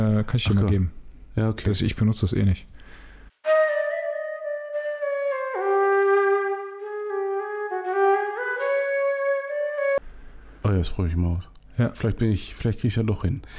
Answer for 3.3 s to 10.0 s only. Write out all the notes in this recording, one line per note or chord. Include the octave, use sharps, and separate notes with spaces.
D#5
D5
E5
D5
D#5
D5
D5
C#5
C5
F#4
G4
G#4
G4
G#4
F#4
F#4
G4
G#4
B4
C#5
D5
C#5